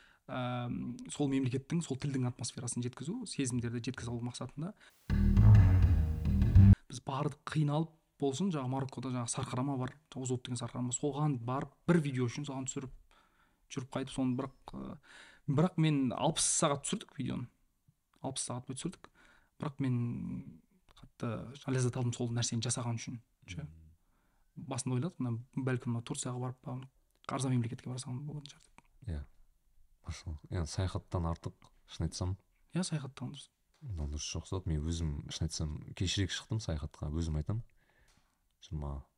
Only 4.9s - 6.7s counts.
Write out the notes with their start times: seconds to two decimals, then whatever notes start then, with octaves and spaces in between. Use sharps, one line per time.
5.10 D#1
5.37 G#1
5.55 F#2
5.82 D#2
6.25 D#1
6.42 A#1
6.55 G2